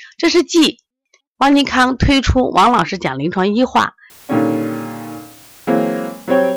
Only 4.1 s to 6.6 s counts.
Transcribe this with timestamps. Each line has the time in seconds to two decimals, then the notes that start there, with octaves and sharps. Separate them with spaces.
4.29 A#2 D3 D#3 G3 C#4 D4
5.67 E3 F#3 G#3 A#3 C4
6.28 F#3 G3 C4 C#5 G5